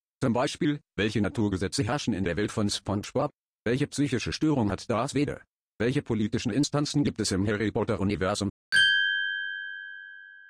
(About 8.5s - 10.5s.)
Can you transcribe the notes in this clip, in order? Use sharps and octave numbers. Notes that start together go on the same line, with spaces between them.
G6 G#6 G7